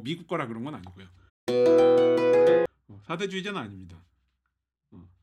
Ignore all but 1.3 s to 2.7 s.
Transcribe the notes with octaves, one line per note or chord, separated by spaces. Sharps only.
B2
E4
G5
F#5
B4
G#4
F3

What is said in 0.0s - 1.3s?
미국 거라 그런 건 아니고요.